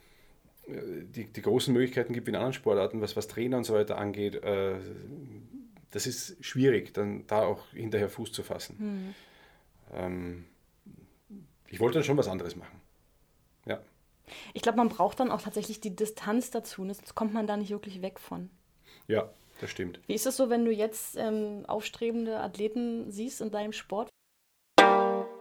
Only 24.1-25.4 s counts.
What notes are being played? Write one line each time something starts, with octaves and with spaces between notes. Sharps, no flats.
G3 A#3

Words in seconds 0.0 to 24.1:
die, die großen Möglichkeiten gibt wie in anderen Sportarten, was, was Trainer und so weiter angeht. Äh, das ist schwierig, dann da auch hinterher Fuß zu fassen. Hm. Ähm, ich wollte dann schon was anderes machen. Ja. Ich glaube, man braucht dann auch tatsächlich die Distanz dazu, ne? sonst kommt man da nicht wirklich weg von. ja, das stimmt. Wie ist es so, wenn du jetzt ähm, aufstrebende Athleten siehst in deinem Sport?